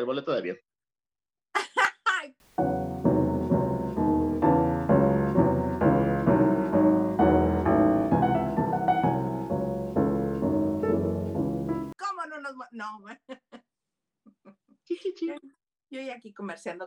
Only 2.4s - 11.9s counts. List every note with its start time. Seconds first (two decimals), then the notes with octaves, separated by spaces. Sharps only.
2.58 E2 C#3 F#3 F#5
3.04 E1 E2 C3 D#3 F#3
3.50 C#2 C3 F#3
3.97 E1 D#2 D#3
4.42 E2 C#3 E3 A5
4.89 C#2 C#3 F#3
5.35 E2 C3 F#3
5.81 C#2 C#3 E3
6.27 C2 C3 D#3 F#3
6.72 G#1 G#2 F#3
7.19 E1 E2 D#3 F#3 F#5
7.65 A1 G#2 D#3 F#3
8.11 C#2 C3 E3 G#5
8.22 F#5
8.35 E5
8.57 C2 C3 E3 A5
8.73 F#5
8.88 F#5
9.03 C2 C3 F#3 G#5
9.50 C#2 C#3 F#3
9.96 C#2 C#3 E3 A4
10.42 G#1 F#2 D#3 F#3
10.83 A4
10.87 F#1 F#2 E3 G#4
11.34 C#2 C#3 E3
11.69 E4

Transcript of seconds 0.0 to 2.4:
boleto de avión. Ay,